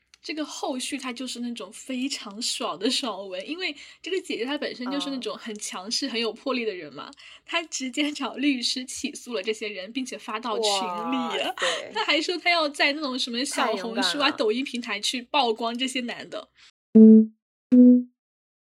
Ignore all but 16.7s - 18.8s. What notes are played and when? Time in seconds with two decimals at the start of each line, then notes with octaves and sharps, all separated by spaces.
16.95 A3
17.72 B3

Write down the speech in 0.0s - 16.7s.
这个后续它就是那种非常爽的爽文，因为这个姐姐她本身就是那种很强势、很有魄力的人嘛，她直接找律师起诉了这些人，并且发到群里，她还说她要在那种什么小红书啊、抖音平台去曝光这些男的，